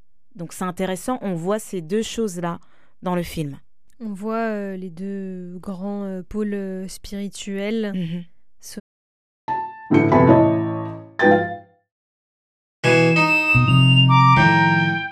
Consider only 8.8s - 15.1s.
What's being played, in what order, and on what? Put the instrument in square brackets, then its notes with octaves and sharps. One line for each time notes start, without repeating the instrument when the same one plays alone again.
[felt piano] A5
A1 A2 D3 E3 A4 C#7
F2 C3 B3 A4 G#5 B5
A1 E4 C#5 D#5 A5
G#2 F3 B4 G5 A6
F5
[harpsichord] B2 E3 G#5 [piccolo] E7
[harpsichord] D#4 [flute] D#6 [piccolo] E7
[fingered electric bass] B2
[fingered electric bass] C3 F3 [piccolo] F7
[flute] A#5 [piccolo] D6
[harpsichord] A2 [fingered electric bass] D#3 F3 [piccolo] G5